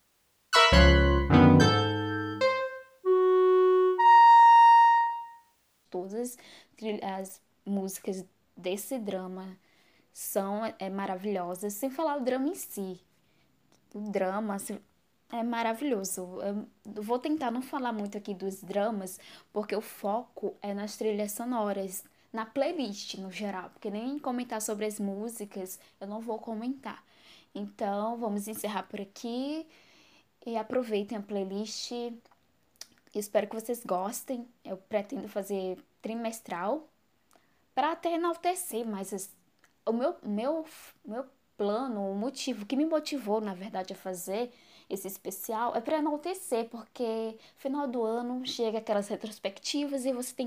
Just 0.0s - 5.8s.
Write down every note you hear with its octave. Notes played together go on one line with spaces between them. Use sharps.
A#4 E5 B5 C#6 E6 F#6
C#2 F3 C#5 B5 C6 F#6
F#2 D3 D#3 B3
G#2 A4 G6
C5
F#4
A#5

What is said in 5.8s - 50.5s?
todas as músicas desse drama são é, maravilhosas, sem falar o drama em si. O drama é maravilhoso. Eu vou tentar não falar muito aqui dos dramas, porque o foco é nas trilhas sonoras, na playlist no geral, porque nem comentar sobre as músicas eu não vou comentar. Então, vamos encerrar por aqui e aproveitem a playlist. Espero que vocês gostem. Eu pretendo fazer trimestral para até enaltecer mais o meu, meu, meu plano, o motivo que me motivou, na verdade, a fazer esse especial é para enaltecer, porque final do ano chega aquelas retrospectivas e você tem